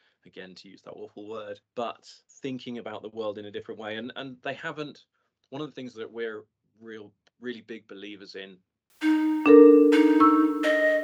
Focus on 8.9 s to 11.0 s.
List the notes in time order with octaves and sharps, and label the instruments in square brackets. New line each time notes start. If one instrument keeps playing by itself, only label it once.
[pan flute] D#4
[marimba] D4 A4 A#4
[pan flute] D#4
[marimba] C#6 E6
[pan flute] D#5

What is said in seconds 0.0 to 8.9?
Again, to use that awful word, but thinking about the world in a different way. And and they haven't. One of the things that we're real, really big believers in